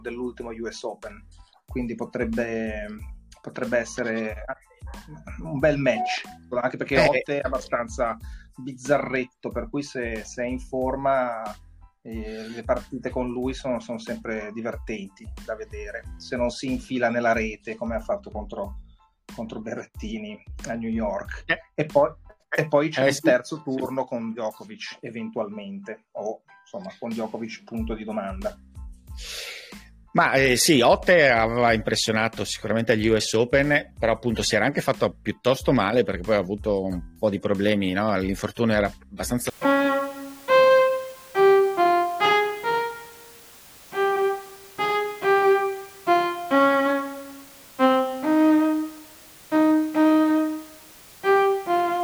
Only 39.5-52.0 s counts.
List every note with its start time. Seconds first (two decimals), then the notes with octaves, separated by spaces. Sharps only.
39.62 C#4
40.49 C5
41.35 G4
41.78 F4
42.21 G#4
42.64 A#4
43.93 G4
44.79 G#4
45.22 G4
46.07 F4
46.51 C#4
47.80 C4
48.24 D#4
49.52 D#4
49.95 D#4
51.24 G4
51.67 F4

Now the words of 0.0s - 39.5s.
dell'ultimo US Open. Quindi potrebbe, potrebbe essere un bel match, anche perché eh. Otte è abbastanza bizzarretto, per cui se, se è in forma eh, le partite con lui sono, sono, sempre divertenti da vedere, se non si infila nella rete come ha fatto contro, contro Berrettini a New York. Eh. E poi, e poi c'è eh, il terzo turno con Djokovic, eventualmente, o insomma con Djokovic punto di domanda. Ma eh, sì, Otte aveva impressionato sicuramente agli US Open, però appunto si era anche fatto piuttosto male perché poi ha avuto un po' di problemi, no? l'infortunio era abbastanza,